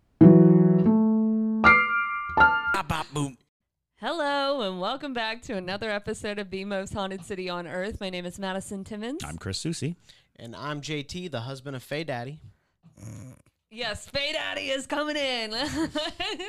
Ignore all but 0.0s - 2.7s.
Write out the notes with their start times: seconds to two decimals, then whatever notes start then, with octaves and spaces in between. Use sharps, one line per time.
0.21 E3 F#3
0.85 A3
1.64 D6 F6 C7 D7
2.37 A5 F6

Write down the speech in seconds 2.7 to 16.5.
Boom. Hello, and welcome back to another episode of the most haunted city on earth. My name is Madison Timmons. I'm Chris Susie. And I'm JT, the husband of Faye Daddy. yes, Faye Daddy is coming in.